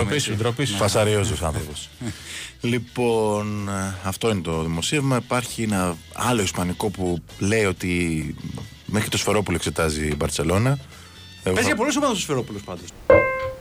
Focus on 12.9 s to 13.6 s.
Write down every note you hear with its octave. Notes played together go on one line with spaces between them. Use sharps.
C5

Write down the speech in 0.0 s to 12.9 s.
Ντροπή σου, ντροπή σου. Φασαριόζος άνθρωπος. λοιπόν, ε, αυτό είναι το δημοσίευμα. Υπάρχει ένα άλλο ισπανικό που λέει ότι μέχρι το Σφερόπουλο εξετάζει η Μπαρσελόνα. Εγώ Παίζει θα- για πολλούς ομάδες ο Σφερόπουλο πάντως.